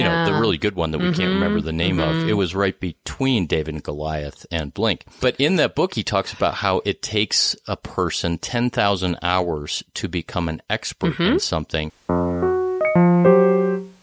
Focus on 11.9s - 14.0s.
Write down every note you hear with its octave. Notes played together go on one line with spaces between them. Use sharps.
F2
F#4
D#5 C#7
F3
F#3 G4 C5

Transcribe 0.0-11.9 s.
You know, the really good one that we mm-hmm. can't remember the name mm-hmm. of. It was right between David and Goliath and Blink. But in that book, he talks about how it takes a person 10,000 hours to become an expert in mm-hmm. something.